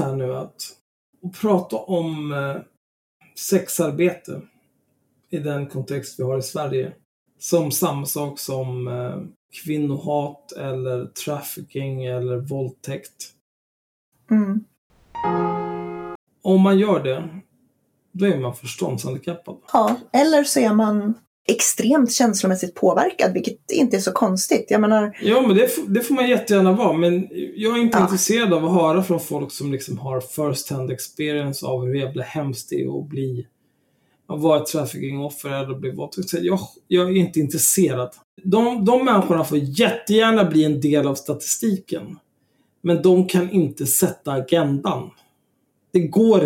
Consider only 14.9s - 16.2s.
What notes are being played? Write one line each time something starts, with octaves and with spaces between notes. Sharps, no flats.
A#5
F3 G#4 G#5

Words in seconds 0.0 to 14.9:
här nu att att prata om eh, sexarbete i den kontext vi har i Sverige som samma sak som eh, kvinnohat eller trafficking eller våldtäkt. Mm.